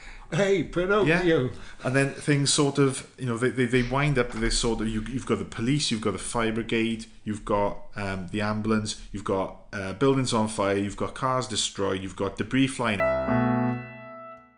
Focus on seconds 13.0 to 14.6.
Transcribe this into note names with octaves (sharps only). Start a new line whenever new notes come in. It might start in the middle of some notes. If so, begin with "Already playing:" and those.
Already playing: C2 E5
B2 A3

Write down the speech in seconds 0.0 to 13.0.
hey, Pinocchio. yeah. And then things sort of, you know, they, they, they wind up to this sort of, you, you've got the police, you've got the fire brigade, you've got um, the ambulance, you've got uh, buildings on fire, you've got cars destroyed, you've got debris flying